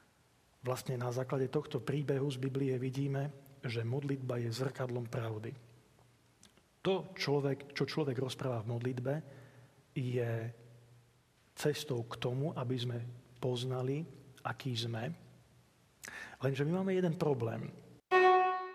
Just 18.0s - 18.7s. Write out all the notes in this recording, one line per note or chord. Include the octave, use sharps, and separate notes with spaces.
F#4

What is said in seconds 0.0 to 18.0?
Vlastne na základe tohto príbehu z Biblie vidíme, že modlitba je zrkadlom pravdy. To, človek, čo človek rozpráva v modlitbe, je cestou k tomu, aby sme poznali aký sme. Lenže my máme jeden problém.